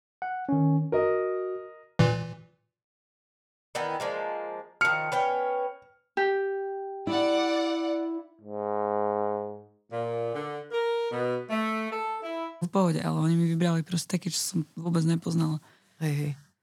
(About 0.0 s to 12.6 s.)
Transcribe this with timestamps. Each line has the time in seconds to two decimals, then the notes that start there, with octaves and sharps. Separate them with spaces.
0.22 F#5
0.49 D#3 C#4
0.92 F#4 A#4 D#5
1.99 A#2 E3
3.75 D#3 E3 B3
4.00 F3 G#3 A#3
4.81 D#3 F3 F6 C#7
5.12 B3 C#4 G5
6.17 G4
7.07 E4 D5 F#5
8.41 G#2
9.91 A#2
10.35 D3
10.72 A#4
11.11 B2
11.49 A3
11.90 A4
12.22 E4